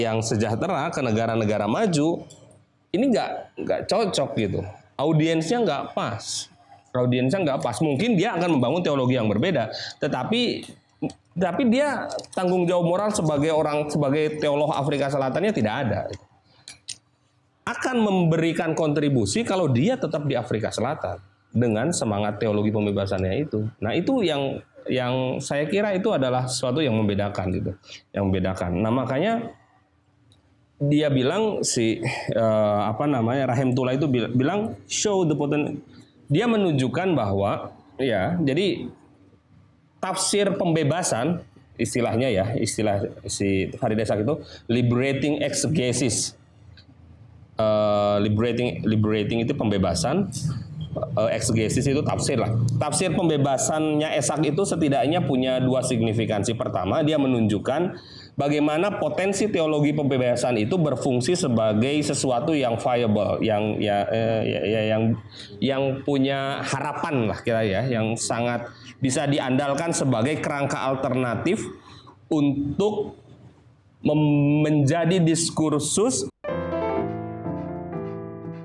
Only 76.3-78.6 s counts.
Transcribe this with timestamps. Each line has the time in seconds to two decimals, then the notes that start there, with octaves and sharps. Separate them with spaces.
76.44 D5
76.48 F2 E3 C5
76.72 E4
76.82 A4
76.89 G4
76.96 A2 E3 F4
77.44 F2 D3 F3 E4
77.68 F4
77.92 A2 E3 G4
78.45 E3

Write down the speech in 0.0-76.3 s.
yang sejahtera, ke negara-negara maju, ini nggak nggak cocok gitu. Audiensnya nggak pas. Audiensnya nggak pas. Mungkin dia akan membangun teologi yang berbeda, tetapi tapi dia tanggung jawab moral sebagai orang sebagai teolog Afrika Selatannya tidak ada. Akan memberikan kontribusi kalau dia tetap di Afrika Selatan dengan semangat teologi pembebasannya itu. Nah, itu yang yang saya kira itu adalah sesuatu yang membedakan gitu. Yang membedakan. Nah, makanya dia bilang si uh, apa namanya Rahim Tula itu bilang show the poten dia menunjukkan bahwa ya jadi tafsir pembebasan istilahnya ya istilah si Faridesak itu liberating exegesis. Uh, liberating liberating itu pembebasan uh, exegesis itu tafsir lah. Tafsir pembebasannya Esak itu setidaknya punya dua signifikansi. Pertama dia menunjukkan bagaimana potensi teologi pembebasan itu berfungsi sebagai sesuatu yang viable, yang ya, eh, ya, ya yang yang punya harapan lah kira ya, yang sangat bisa diandalkan sebagai kerangka alternatif untuk menjadi diskursus